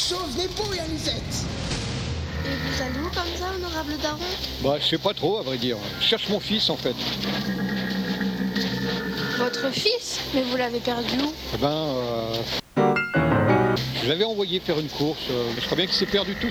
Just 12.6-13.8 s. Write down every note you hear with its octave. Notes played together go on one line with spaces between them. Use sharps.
D3 G3 A#3 F#4 A#4
F6 C7 E7
D#1 D#2 E3 C#4 F#6
G1 G#2 C5
B1 B2 G3 D#4 G#5 C#7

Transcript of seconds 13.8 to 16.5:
je l'avais envoyé faire une course, euh, je crois bien qu'il s'est perdu tout